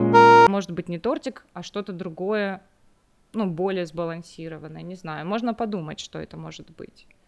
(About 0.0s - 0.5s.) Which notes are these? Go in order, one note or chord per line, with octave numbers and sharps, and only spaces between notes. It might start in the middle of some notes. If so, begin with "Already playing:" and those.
Already playing: A#2 G#3 C#4
A#4